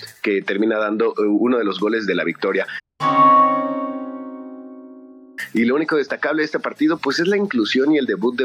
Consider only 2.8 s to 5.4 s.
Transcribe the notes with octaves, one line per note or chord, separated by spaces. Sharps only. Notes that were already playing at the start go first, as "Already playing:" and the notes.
C4 C#4 D#4 F#4 G4 C#5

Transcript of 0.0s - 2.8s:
que termina dando eh, uno de los goles de la victoria.